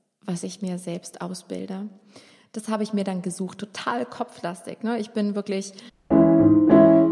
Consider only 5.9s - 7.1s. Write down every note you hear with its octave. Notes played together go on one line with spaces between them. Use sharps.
E3 G#3 C#4 E4
G#2
E3 G#3 C#4 E4